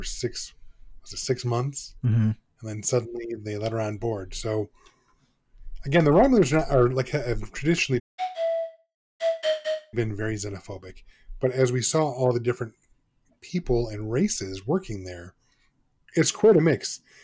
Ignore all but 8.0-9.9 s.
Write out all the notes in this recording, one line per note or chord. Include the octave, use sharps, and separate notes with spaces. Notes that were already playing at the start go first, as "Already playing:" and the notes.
F#5
E5
E5
D#5
D#5